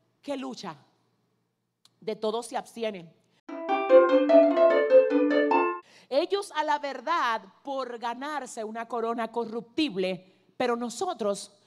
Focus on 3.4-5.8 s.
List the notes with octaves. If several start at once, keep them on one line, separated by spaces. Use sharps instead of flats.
E4
G4
F4 C5
D4 C5
D4 E5
F5
F4
E5
A4 D5
A4 C5
D4 B4
A4 D5
F4 A5